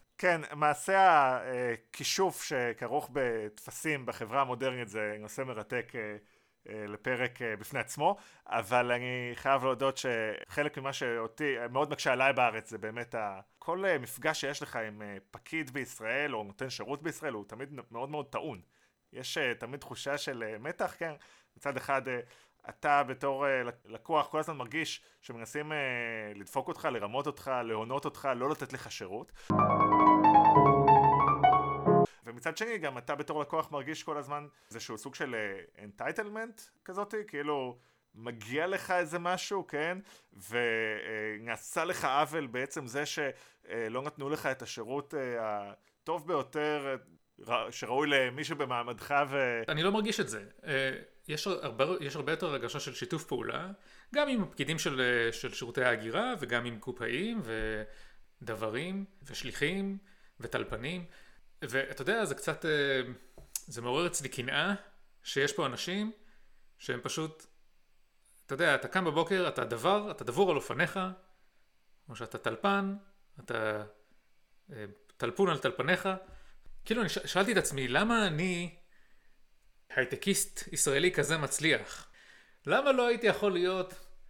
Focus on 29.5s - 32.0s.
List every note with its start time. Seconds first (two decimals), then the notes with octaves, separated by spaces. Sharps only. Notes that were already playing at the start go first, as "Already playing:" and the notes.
Already playing: G#1 G#2 F#3
29.59 D6
29.70 C#6
29.80 C#6
29.92 B5
30.00 C#6
30.06 B5
30.24 A5
30.34 G#5
30.45 A5
30.55 D2 C#3 G#3 B5
30.66 C#6
30.88 A5
30.95 G#5
31.04 A5
31.12 B5
31.20 C#6
31.28 D6
31.43 F#5
31.52 C#6
31.86 C#3 F3 G#3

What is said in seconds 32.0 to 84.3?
ומצד שני גם אתה בתור לקוח מרגיש כל הזמן איזשהו סוג של אנטייטלמנט כזאתי, כאילו מגיע לך איזה משהו, כן? ונעשה לך עוול בעצם זה שלא נתנו לך את השירות אה, הטוב ביותר. שראוי למישהו במעמדך ו... אני לא מרגיש את זה. יש הרבה, יש הרבה יותר הרגשה של שיתוף פעולה, גם עם הפקידים של, של שירותי ההגירה, וגם עם קופאים, ודוורים, ושליחים, וטלפנים. ואתה יודע, זה קצת, אה, זה מעורר אצלי קנאה, שיש פה אנשים שהם פשוט, אתה יודע, אתה קם בבוקר, אתה דבר, אתה דבור על אופניך, או שאתה טלפן, אתה אה, טלפון על טלפניך. כאילו, אני ש- שאלתי את עצמי, למה אני הייטקיסט ישראלי כזה מצליח? למה לא הייתי יכול להיות